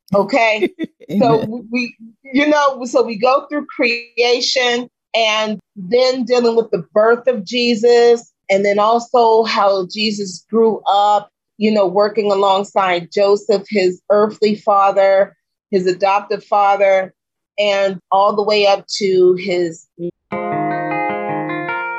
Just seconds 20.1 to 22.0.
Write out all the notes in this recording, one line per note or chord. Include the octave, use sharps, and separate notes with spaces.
F3 G#3
D#3
D#4
G#4
G#3
D#3
F4
A#4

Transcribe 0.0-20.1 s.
Okay. so we, you know, so we go through creation and then dealing with the birth of Jesus and then also how Jesus grew up, you know, working alongside Joseph, his earthly father, his adoptive father, and all the way up to his